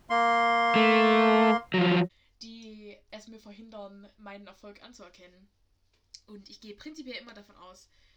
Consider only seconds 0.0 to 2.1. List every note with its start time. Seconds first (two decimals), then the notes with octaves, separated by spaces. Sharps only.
0.10 A#3 C6
0.76 A3
1.74 F3 F#3